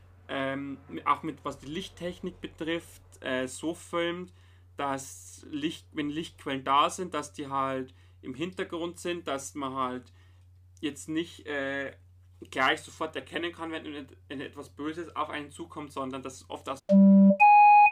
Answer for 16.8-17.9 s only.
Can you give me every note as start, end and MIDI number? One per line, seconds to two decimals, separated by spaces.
16.90 17.30 55
17.40 17.85 80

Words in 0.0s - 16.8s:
ähm, auch mit was die Lichttechnik betrifft äh, so filmt, dass Licht, wenn Lichtquellen da sind, dass die halt im Hintergrund sind, dass man halt jetzt nicht äh, gleich sofort erkennen kann, wenn, etwas Böses auf einen zukommt, sondern dass es oft aus